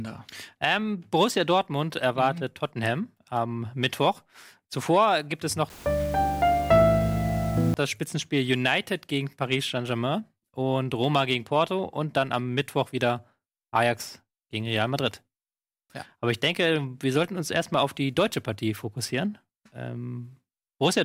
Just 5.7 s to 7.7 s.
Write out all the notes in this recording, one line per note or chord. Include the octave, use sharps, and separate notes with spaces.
D2 D3 G3 D4 D5
G5
F5
B1 A2 E3 A3 E5
A2 E3 B3